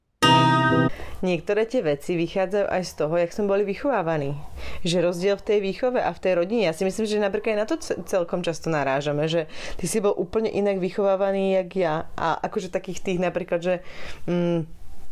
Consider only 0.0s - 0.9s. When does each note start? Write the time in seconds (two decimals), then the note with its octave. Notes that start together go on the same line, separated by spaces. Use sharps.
0.22 C3 E3 B3 D#4
0.70 C3 E3 B3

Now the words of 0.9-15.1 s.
niektoré tie veci vychádzajú aj z toho, jak sme boli vychovávaní. Že rozdiel v tej výchove a v tej rodine, ja si myslím, že napríklad aj na to celkom často narážame, že ty si bol úplne inak vychovávaný, jak ja. A akože takých tých napríklad, že mm,